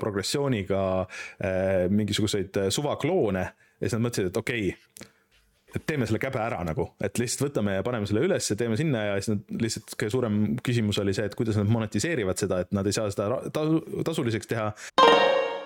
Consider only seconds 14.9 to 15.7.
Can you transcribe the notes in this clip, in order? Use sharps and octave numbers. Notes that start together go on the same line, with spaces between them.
A#4 C5 C#5 A#5